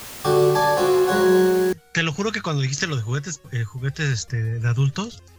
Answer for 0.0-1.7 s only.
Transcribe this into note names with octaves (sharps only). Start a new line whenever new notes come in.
D3 F#4 G4
D5 G#5 A5
C4 F4 F#4
F#3 G#3 C#5 F#5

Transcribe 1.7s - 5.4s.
te lo juro que cuando dijiste lo de juguetes, eh, juguetes este, de adultos,